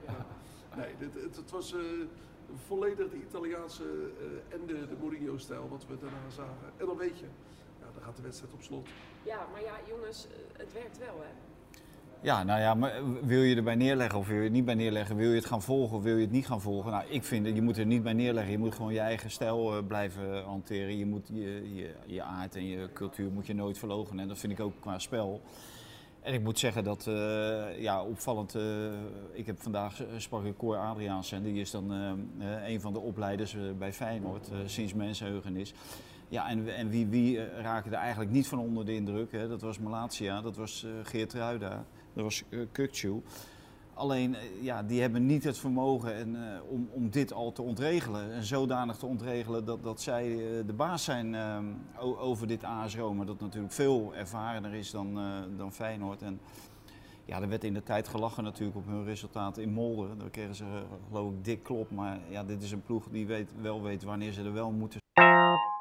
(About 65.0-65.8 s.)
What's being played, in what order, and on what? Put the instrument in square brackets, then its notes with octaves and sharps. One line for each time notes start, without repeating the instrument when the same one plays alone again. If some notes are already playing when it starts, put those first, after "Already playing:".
[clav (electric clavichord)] F3 E5 [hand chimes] G#5 C6 [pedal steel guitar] A#5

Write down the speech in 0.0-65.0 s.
Ja. Nee, het, het, het was volledig de Italiaanse en de, de Mourinho-stijl wat we daarna zagen. En dan weet je, dan gaat de wedstrijd op slot. Ja, maar ja, jongens, eh, het werkt wel, hè? Ja, nou ja, maar wil je erbij neerleggen of wil je het niet bij neerleggen? Wil je het gaan volgen of wil je het niet gaan volgen? Nou, ik vind dat je moet er niet bij neerleggen. Je moet gewoon je eigen stijl uh, blijven hanteren. Je moet je, je, je aard en je cultuur moet je nooit verlogen. En dat vind ik ook qua spel. En ik moet zeggen dat, uh, ja, opvallend, uh, ik heb vandaag sprak ik Cor Adriaansen, die is dan een van de opleiders bij Feyenoord sinds mensenheugenis. Ja, en, en wie, wie raken er eigenlijk niet van onder de indruk? Hè? Dat was Malatia, dat was Geert Ruida, dat was uh. Alleen, ja, die hebben niet het vermogen en, om, om dit al te ontregelen. En zodanig te ontregelen dat, dat zij de baas zijn over dit AS Roma. Dat natuurlijk veel ervarener is dan, dan Feyenoord. En, ja, er werd in de tijd gelachen natuurlijk op hun resultaten in Molde. Daar kregen ze geloof ik dik klop. Maar ja, dit is een ploeg die weet, wel weet wanneer ze er wel moeten